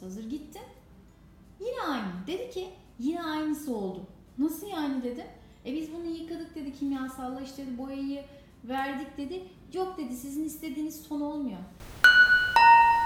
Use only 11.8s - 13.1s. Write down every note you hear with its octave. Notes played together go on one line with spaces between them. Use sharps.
F#6
A#5